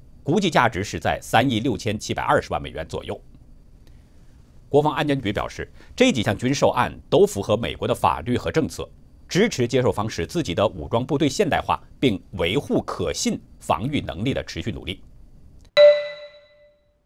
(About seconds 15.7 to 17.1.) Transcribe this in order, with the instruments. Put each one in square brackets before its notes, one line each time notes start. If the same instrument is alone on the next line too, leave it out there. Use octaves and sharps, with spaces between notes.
[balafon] D5